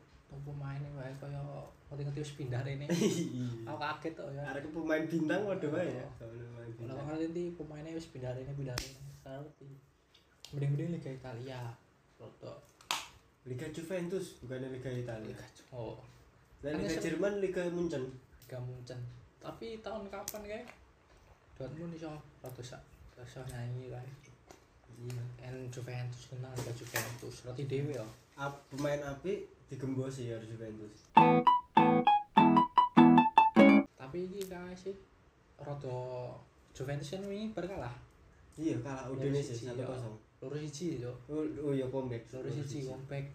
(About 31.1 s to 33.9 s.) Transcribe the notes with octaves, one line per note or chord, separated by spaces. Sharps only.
A2 E3 B3 A5
B5
A2 E3 B3 A5
G#5
G#2 E3 B3 E4 A5
B5
B5
G#2 E3 B3 E4 A5
A5
A5
A2 G#3 C#4 C#5
D5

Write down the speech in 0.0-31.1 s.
tuku pemain wae kaya ngerti-ngerti wis pindah rene. Iya. aku kaget tuh ya. Arek pemain bintang waduh wae ya. Kalau pemain kalau ngerti pemainnya wis pindah rene pindah rene. Sekarang ngerti. Mending-mending Liga Italia. Rodok Liga Juventus bukannya Liga Italia. Liga oh. Dan Kan Liga Jerman Liga Munchen. Liga Munchen. Tapi tahun kapan kayak? Dortmund iso rada sak iso nyanyi kae Iya. en Juventus kenal Liga Juventus. Roti dhewe ya? Ap, pemain api digembos ya Juventus.